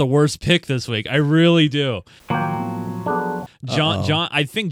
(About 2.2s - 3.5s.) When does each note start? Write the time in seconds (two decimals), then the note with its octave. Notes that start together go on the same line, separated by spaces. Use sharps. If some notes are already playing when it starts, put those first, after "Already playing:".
2.30 A2 D#3 F3 F#3 A#3 G5
2.56 A2 B3
3.06 B3 D4 G#4 A4 F#6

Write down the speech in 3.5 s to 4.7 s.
John, Uh-oh. John, I think